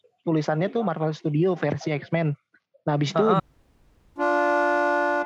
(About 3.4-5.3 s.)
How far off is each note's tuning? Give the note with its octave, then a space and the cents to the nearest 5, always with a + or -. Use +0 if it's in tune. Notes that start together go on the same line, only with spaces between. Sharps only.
D4 -10 F4 +0